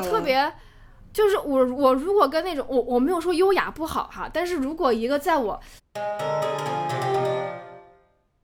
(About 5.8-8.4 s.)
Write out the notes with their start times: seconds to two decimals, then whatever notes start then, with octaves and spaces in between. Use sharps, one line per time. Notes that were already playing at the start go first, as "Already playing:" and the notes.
5.95 G#3
6.19 D3 A#4
6.42 D3 G#4
6.59 A#4
6.66 F3 G#4
6.89 C3 G4
7.02 G4
7.14 F3 D#4
7.25 D4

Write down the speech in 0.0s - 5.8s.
我特别就是我我如果跟那种我我没有说优雅不好哈，但是如果一个在我